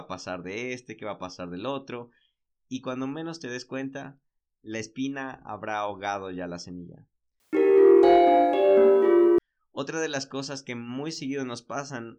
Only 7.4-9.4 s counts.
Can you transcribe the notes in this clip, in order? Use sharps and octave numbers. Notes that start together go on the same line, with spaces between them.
D#4 G4 A#4
F4
C5 F5 G#5
D4
G4 D5
A#3
F4 G#4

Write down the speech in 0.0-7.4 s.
a pasar de este, qué va a pasar del otro, y cuando menos te des cuenta, la espina habrá ahogado ya la semilla.